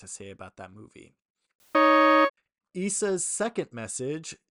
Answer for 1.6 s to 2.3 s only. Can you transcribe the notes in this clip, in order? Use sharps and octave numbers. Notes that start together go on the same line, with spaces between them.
D#4 C#5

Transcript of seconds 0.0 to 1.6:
to say about that movie.